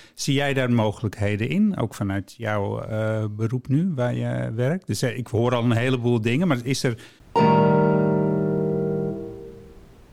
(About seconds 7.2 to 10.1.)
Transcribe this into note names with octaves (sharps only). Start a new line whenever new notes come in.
A2 D#3 G3 A#4 A#5